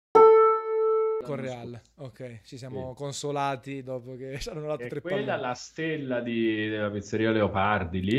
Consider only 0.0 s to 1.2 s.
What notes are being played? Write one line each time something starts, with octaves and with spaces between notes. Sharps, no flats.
A4